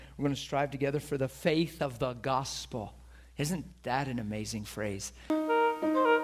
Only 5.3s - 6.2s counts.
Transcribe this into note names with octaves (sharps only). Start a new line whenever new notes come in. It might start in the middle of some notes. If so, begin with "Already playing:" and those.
Already playing: D#4
A#4
D#4
C5
A#4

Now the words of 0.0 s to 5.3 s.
We're going to strive together for the faith of the gospel. Isn't that an amazing phrase?